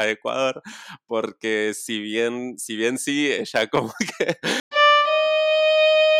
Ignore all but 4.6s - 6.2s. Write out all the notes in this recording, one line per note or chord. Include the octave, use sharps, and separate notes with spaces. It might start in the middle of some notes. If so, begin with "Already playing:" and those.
D5
D#5